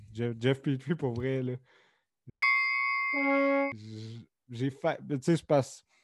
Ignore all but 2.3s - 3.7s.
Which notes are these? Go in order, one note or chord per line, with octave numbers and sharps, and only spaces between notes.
C#6 C7 C#7
C#4